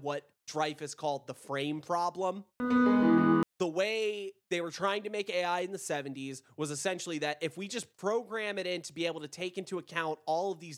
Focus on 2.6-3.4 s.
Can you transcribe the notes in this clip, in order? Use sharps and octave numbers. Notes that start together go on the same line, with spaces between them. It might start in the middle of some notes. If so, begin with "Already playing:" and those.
Already playing: B3
B3
G#3
E3
E3